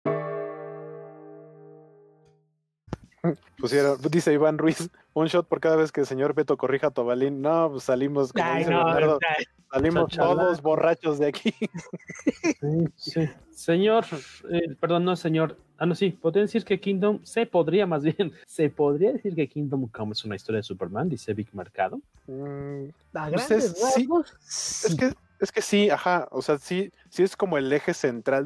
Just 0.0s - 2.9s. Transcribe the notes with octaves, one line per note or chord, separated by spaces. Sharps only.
D#3 G#4 D5 E5 C#6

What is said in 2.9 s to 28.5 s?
Pusieron, dice Iván Ruiz, un shot por cada vez que el señor Beto corrija a Tobalín. No, pues salimos, como Ay, dice no, salimos todos borrachos de aquí. Sí, sí. Señor, eh, perdón, no, señor. Ah, no, sí, podría decir que Kingdom, se podría más bien, se podría decir que Kingdom Come es una historia de Superman, dice Vic Mercado. Mm, A Pues grandes es- sí, es que, es que sí, ajá, o sea, sí, sí es como el eje central